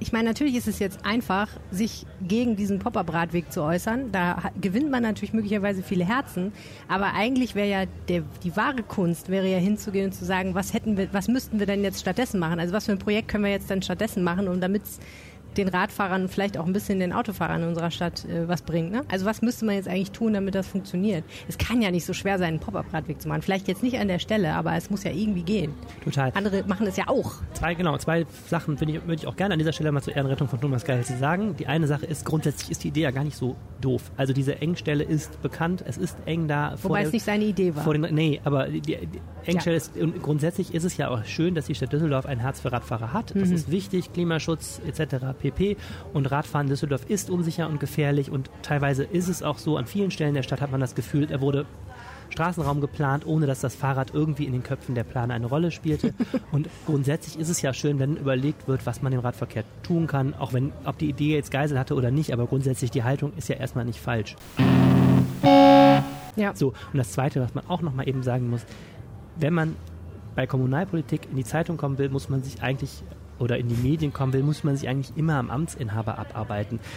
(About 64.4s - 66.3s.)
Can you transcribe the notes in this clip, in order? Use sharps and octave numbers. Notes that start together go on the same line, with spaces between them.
F#2 C3
C#2 C#4 F#5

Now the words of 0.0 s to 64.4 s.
ich meine, natürlich ist es jetzt einfach, sich gegen diesen Pop-up-Radweg zu äußern. Da gewinnt man natürlich möglicherweise viele Herzen, aber eigentlich wäre ja der, die wahre Kunst, wäre ja hinzugehen und zu sagen, was hätten wir, was müssten wir denn jetzt stattdessen machen? Also was für ein Projekt können wir jetzt dann stattdessen machen, um damit den Radfahrern, vielleicht auch ein bisschen den Autofahrern in unserer Stadt äh, was bringt. Ne? Also was müsste man jetzt eigentlich tun, damit das funktioniert? Es kann ja nicht so schwer sein, einen Pop-up-Radweg zu machen. Vielleicht jetzt nicht an der Stelle, aber es muss ja irgendwie gehen. Total. Andere machen es ja auch. Zwei, genau, zwei Sachen würde ich, ich auch gerne an dieser Stelle mal zur Ehrenrettung von Thomas Geil sagen. Die eine Sache ist, grundsätzlich ist die Idee ja gar nicht so doof. Also diese Engstelle ist bekannt, es ist eng da. Wobei es nicht seine Idee war. Vor den, nee, aber die, die Engstelle ja. ist, und grundsätzlich ist es ja auch schön, dass die Stadt Düsseldorf ein Herz für Radfahrer hat. Das mhm. ist wichtig, Klimaschutz etc. pp. Und Radfahren in Düsseldorf ist unsicher und gefährlich und teilweise ist es auch so, an vielen Stellen der Stadt hat man das Gefühl, er wurde Straßenraum geplant, ohne dass das Fahrrad irgendwie in den Köpfen der Planer eine Rolle spielte. Und grundsätzlich ist es ja schön, wenn überlegt wird, was man im Radverkehr tun kann, auch wenn, ob die Idee jetzt Geisel hatte oder nicht, aber grundsätzlich die Haltung ist ja erstmal nicht falsch.